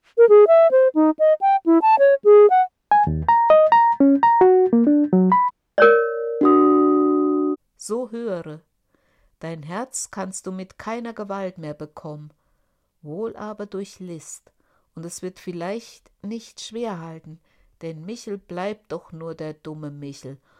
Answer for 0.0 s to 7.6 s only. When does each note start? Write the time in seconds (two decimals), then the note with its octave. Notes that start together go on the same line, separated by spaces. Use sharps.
0.18 A#4
0.29 G#4
0.48 E5
0.71 C5
0.95 D#4
1.19 D#5
1.41 G5
1.66 E4
1.82 A5
1.99 C#5
2.25 G#4
2.50 F#5
2.91 G#5
3.07 D#2
3.29 A#5
3.50 D#5
3.72 A#5
4.00 C#4
4.23 A#5
4.41 F#4
4.73 A#3
4.87 D4
5.13 F#3
5.32 B5
5.78 A#4 C#5 D5
6.41 D4 F#4 D#6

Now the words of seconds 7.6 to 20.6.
So höre. Dein Herz kannst du mit keiner Gewalt mehr bekommen, wohl aber durch List, und es wird vielleicht nicht schwer halten, denn Michel bleibt doch nur der dumme Michel,